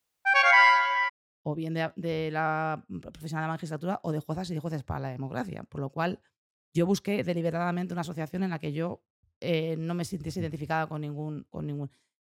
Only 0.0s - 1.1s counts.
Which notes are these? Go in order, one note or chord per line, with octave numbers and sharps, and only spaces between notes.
G5
C#5
F5
B5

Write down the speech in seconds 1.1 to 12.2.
o bien de, la profesión de la magistratura, o de juezas y de jueces para la democracia. Por lo cual, yo busqué deliberadamente una asociación en la que yo eh, no me sintiese identificada con ningún, con ningún